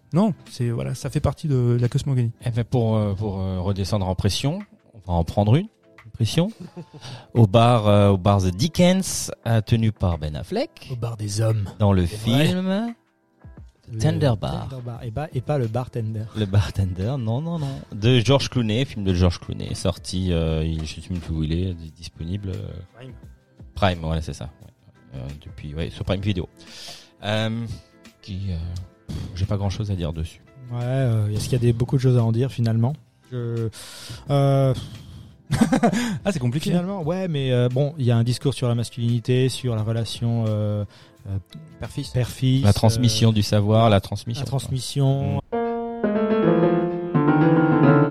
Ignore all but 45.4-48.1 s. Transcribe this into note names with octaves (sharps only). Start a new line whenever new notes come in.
A#3
G#3
A3
A3
E3
F3
F3
D3
D#3
E3
D#3
D3
C#3
D3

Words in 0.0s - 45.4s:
Non, c'est voilà, ça fait partie de la cosmogonie. Eh ben pour euh, pour euh, redescendre en pression, on va en prendre une une pression au bar euh, au bar The Dickens tenu par Ben Affleck Au bar des hommes. dans le vrai. film Tender Bar. Tender Bar. Et, pas, et pas le bartender. Le bartender, non non non, de George Clooney, film de George Clooney, sorti, euh, il- je sais même plus où il est, disponible. euh, Prime. Prime, voilà c'est ça. Euh, depuis ouais sur Prime Video. Euh, qui, euh, j'ai pas grand chose à dire dessus. Ouais, euh, est-ce qu'il y a des, beaucoup de choses à en dire finalement? Je- euh, Ah, c'est compliqué. Finalement, ouais, mais euh, bon, il y a un discours sur la masculinité, sur la relation euh, père-fils. père-fils. La transmission euh, du savoir, la transmission. La transmission.